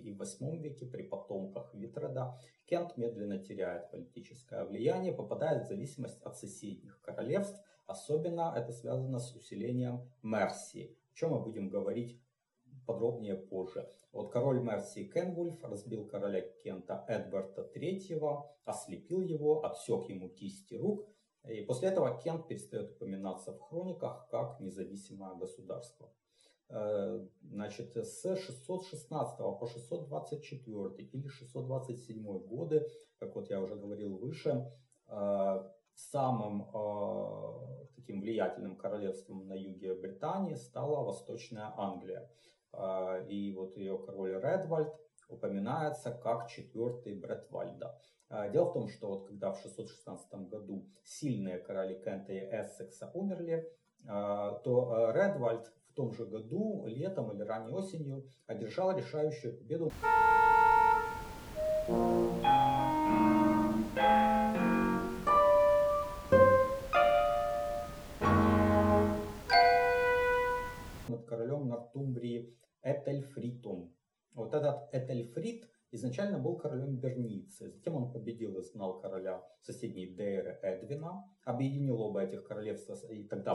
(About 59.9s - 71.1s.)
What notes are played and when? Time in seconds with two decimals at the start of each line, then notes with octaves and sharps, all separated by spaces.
60.03 A4 A#4
61.56 D#5
61.88 A#2 F3
62.44 C3 G#5
62.72 D#4
63.07 C2 A2
63.97 A3 C5 E5 G#5
64.55 C#3 F#3 A#3
65.27 D5 B5
66.32 C5
66.93 D5 F5 D#6
68.21 F#1 D#2 G#3 C#6
69.50 B4 F5 G5 G6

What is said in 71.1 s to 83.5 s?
над королем Нортумбрии Этельфритом. Вот этот Этельфрит изначально был королем Берницы. Затем он победил и изгнал короля соседней Дейры Эдвина, объединил оба этих королевства, и тогда